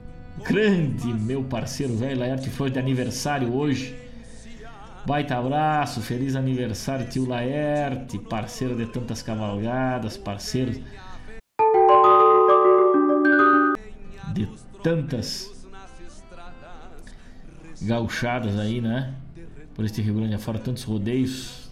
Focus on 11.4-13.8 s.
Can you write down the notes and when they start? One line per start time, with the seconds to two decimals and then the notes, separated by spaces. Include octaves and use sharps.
11.59 A4 A5
11.74 F#4 G5
11.89 D5 C6
12.04 F#4 D#6
12.19 A4 D#6
12.34 F#4
12.48 D5 D6
12.65 F#4
12.78 G4
12.94 D4
13.09 D5
13.24 D4 G6
13.32 F#6
13.39 G4 D#6
13.53 D4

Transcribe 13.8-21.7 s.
de tantas gauchadas aí, né? Por este Rio Grande afora, tantos rodeios.